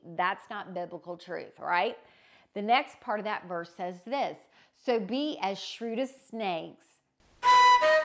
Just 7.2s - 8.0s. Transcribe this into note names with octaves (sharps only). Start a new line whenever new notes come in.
B5
D#5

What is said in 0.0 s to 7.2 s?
That's not biblical truth, right? The next part of that verse says this So be as shrewd as snakes